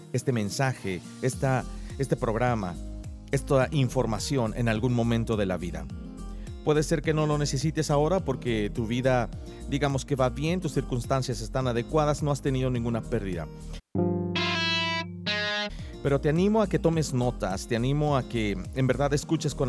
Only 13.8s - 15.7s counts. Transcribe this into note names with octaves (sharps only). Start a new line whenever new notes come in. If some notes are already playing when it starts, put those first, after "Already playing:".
G2 F3
E4 F4
E4
G#3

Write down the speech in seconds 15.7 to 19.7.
Pero te animo a que tomes notas, te animo a que en verdad escuches con